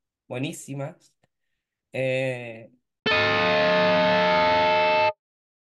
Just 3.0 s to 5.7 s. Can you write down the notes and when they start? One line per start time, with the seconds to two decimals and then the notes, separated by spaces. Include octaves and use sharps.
3.07 A4 D#5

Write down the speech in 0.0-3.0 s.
buenísimas, eh,